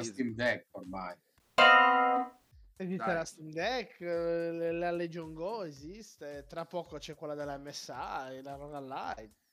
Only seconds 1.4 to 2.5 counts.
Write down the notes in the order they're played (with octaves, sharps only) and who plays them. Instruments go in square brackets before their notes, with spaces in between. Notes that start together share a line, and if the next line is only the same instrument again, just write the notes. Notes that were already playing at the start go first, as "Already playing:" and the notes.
[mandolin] B3 C4 D#5 F5